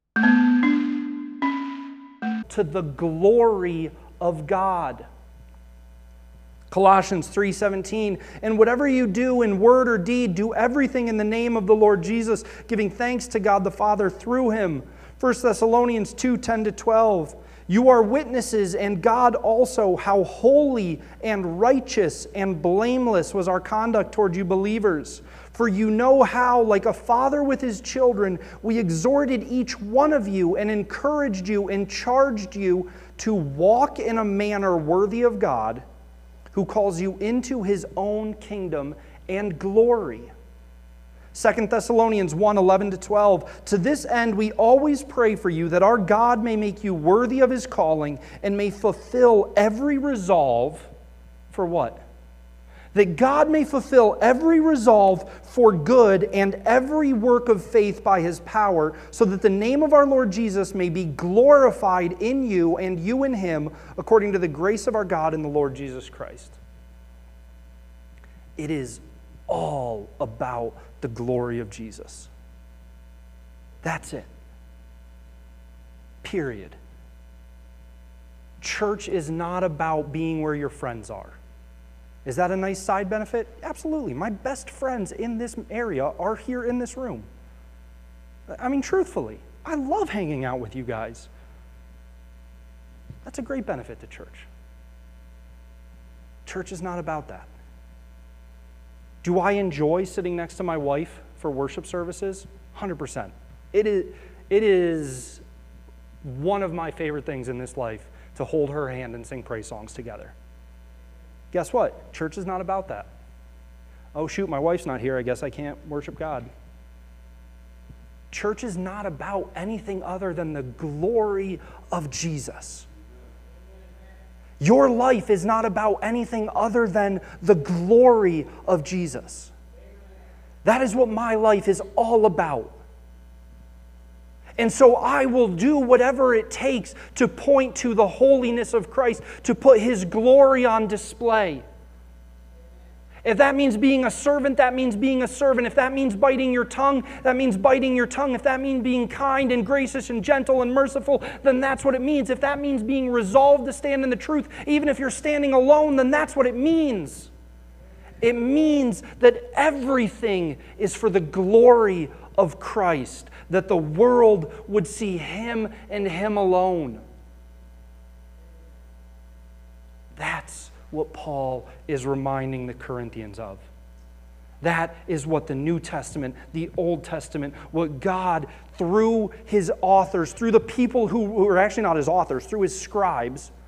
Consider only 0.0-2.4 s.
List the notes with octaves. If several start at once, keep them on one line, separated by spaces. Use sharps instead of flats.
A3
B3
D4
C#4
A3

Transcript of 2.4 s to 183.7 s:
to the glory of God. Colossians 3:17 And whatever you do in word or deed do everything in the name of the Lord Jesus giving thanks to God the Father through him. 1 Thessalonians 2:10 to 12 You are witnesses and God also how holy and righteous and blameless was our conduct toward you believers. For you know how, like a father with his children, we exhorted each one of you and encouraged you and charged you to walk in a manner worthy of God who calls you into his own kingdom and glory. 2 Thessalonians 1 11 to 12. To this end, we always pray for you that our God may make you worthy of his calling and may fulfill every resolve for what? That God may fulfill every resolve for good and every work of faith by his power, so that the name of our Lord Jesus may be glorified in you and you in him, according to the grace of our God and the Lord Jesus Christ. It is all about the glory of Jesus. That's it. Period. Church is not about being where your friends are. Is that a nice side benefit? Absolutely. My best friends in this area are here in this room. I mean, truthfully, I love hanging out with you guys. That's a great benefit to church. Church is not about that. Do I enjoy sitting next to my wife for worship services? 100%. It is, it is one of my favorite things in this life to hold her hand and sing praise songs together. Guess what? Church is not about that. Oh, shoot, my wife's not here. I guess I can't worship God. Church is not about anything other than the glory of Jesus. Your life is not about anything other than the glory of Jesus. That is what my life is all about. And so I will do whatever it takes to point to the holiness of Christ, to put his glory on display. If that means being a servant, that means being a servant. If that means biting your tongue, that means biting your tongue. If that means being kind and gracious and gentle and merciful, then that's what it means. If that means being resolved to stand in the truth, even if you're standing alone, then that's what it means. It means that everything is for the glory of Christ, that the world would see Him and Him alone. That's what Paul is reminding the Corinthians of. That is what the New Testament, the Old Testament, what God, through his authors, through the people who, are actually not his authors, through his scribes,